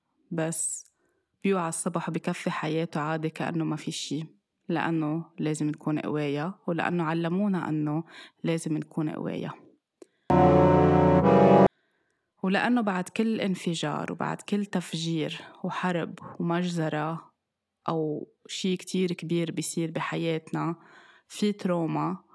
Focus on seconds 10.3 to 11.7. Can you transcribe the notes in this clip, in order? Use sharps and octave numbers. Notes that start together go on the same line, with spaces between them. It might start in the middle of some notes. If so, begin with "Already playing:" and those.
Already playing: F2 D3 F#3
F#2 C#3 E3 G3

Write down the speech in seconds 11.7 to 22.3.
ولأنه بعد كل انفجار وبعد كل تفجير وحرب ومجزرة أو شي كتير كبير بيصير بحياتنا في تروما